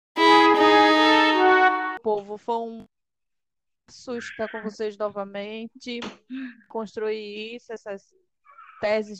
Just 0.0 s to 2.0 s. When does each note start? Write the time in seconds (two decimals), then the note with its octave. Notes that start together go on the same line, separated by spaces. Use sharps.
0.18 E4 G#4
0.57 D#4 G#4
0.95 A4
1.33 F#4